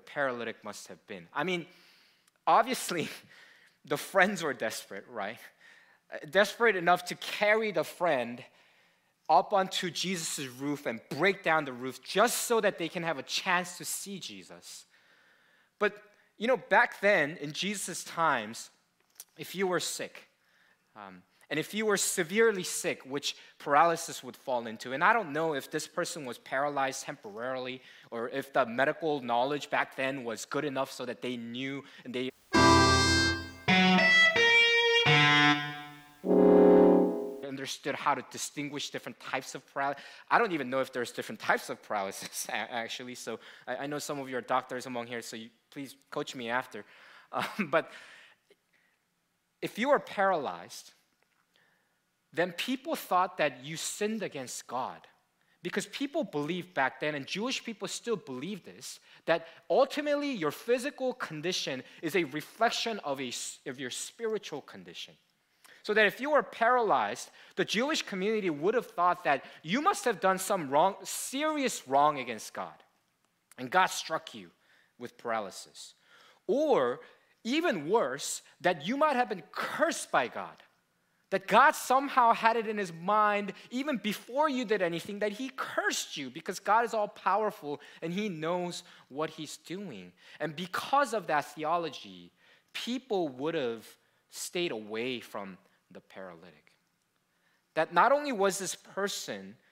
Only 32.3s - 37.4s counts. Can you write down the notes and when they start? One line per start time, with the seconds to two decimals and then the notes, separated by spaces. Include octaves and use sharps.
32.54 E1 F2 E4 G4 C5
33.69 F#3
33.99 E5
34.37 A#4
35.06 D3
36.26 F#3 B3 C4 D4 E4 G#4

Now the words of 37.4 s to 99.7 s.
understood how to distinguish different types of paralysis. I don't even know if there's different types of paralysis, actually. So I, know some of you are doctors among here, so you, please coach me after. Um, but if you are paralyzed, then people thought that you sinned against God. Because people believed back then, and Jewish people still believe this, that ultimately your physical condition is a reflection of, a, of your spiritual condition. So that if you were paralyzed, the Jewish community would have thought that you must have done some wrong, serious wrong against God. And God struck you with paralysis. Or, even worse, that you might have been cursed by God that God somehow had it in his mind, even before you did anything, that he cursed you because God is all powerful and he knows what he's doing. And because of that theology, people would have stayed away from the paralytic. That not only was this person